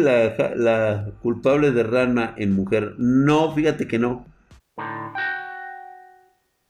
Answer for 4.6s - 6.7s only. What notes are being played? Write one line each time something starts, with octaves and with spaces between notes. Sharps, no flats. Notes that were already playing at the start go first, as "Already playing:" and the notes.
A2 D3 D#4
F#4 G5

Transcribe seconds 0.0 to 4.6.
La, la culpable de Ranma en mujer? No, fíjate que no.